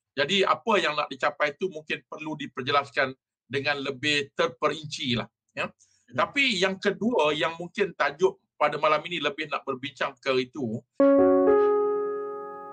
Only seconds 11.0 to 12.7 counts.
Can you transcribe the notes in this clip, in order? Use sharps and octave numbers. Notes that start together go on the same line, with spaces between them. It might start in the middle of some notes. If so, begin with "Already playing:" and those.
Already playing: C#4
F#4
G#4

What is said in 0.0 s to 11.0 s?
Jadi apa yang nak dicapai itu mungkin perlu diperjelaskan dengan lebih terperinci lah. Ya. Hmm. Tapi yang kedua yang mungkin tajuk pada malam ini lebih nak berbincang ke itu,